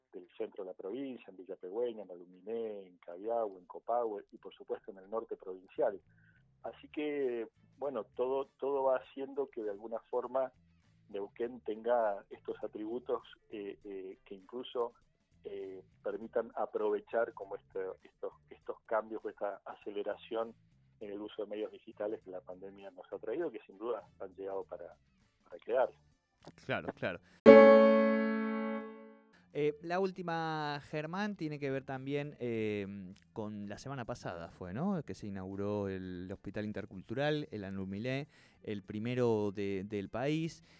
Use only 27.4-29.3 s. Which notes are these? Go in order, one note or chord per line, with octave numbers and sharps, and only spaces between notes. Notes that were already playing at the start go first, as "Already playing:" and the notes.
A3 C#4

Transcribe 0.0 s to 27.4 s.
centro de la provincia, en Villa Pegüeña, en Aluminé, en Cabiau, en Copahue y por supuesto en el norte provincial. Así que, bueno, todo, todo va haciendo que de alguna forma Neuquén tenga estos atributos eh, eh, que incluso eh, permitan aprovechar como este, estos, estos cambios, esta aceleración en el uso de medios digitales que la pandemia nos ha traído, que sin duda han llegado para, para. Claro, claro.